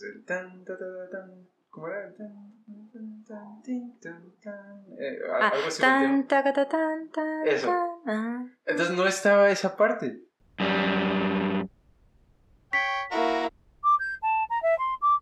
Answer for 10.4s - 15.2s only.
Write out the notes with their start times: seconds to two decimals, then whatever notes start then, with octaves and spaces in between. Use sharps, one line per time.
10.60 F#2 G3
12.73 C#5 G5 B6
13.12 A#3 E4 F#4 A#4
13.84 D6
13.99 G6
14.22 A5
14.50 A#5
14.62 E5
14.78 C6
15.02 D6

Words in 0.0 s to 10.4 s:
El tan, ta, ta, tan. ¿Cómo era? El tan. Tan, tin, tan, tan. Eh, ah, algo así. Tan, tan, tan, Eso. Entonces no estaba esa parte.